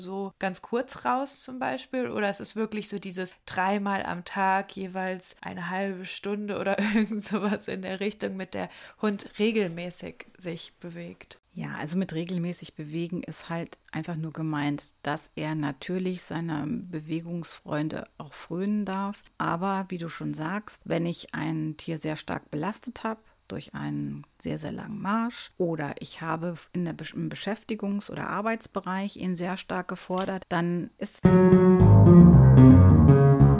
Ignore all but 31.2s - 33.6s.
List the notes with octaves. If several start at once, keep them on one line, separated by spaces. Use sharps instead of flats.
F#3
F#3
G#1
F3
D#2
C2
C3
F#2
D#2
C#3
C#2